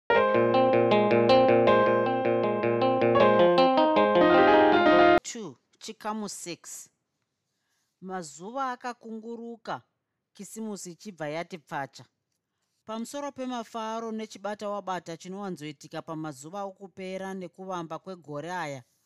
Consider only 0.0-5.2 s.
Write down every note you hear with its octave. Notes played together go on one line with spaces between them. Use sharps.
A#4
G#3 C5
A#2
C4
A#2
G#3
A#2
C4
A#2
G#3 C5
A#2
C4
A#2
G#3
A#2
C4
A#2
C#5
G#3 C5
F3
C4
D#4
G#3 C5
F3
D#4
F4
C4 G4
G#4
D#4
G#3 F4
D#4
F3
F4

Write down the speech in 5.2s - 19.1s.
2, Chikamu 6. Mazuva akakunguruka, kisimusi chibva yati pfacha. pamusoro pemafaro nechibata wabata chinowanzoitika pamazuva okupera nekuvamba kwegore aya